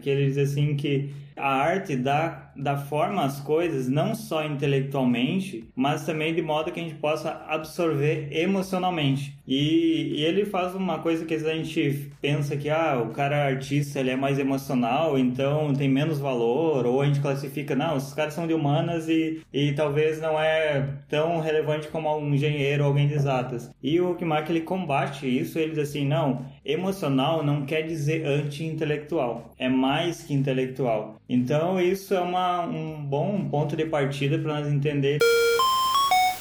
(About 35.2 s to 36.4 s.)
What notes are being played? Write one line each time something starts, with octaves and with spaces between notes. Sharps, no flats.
A#4
C6
C#6
F#5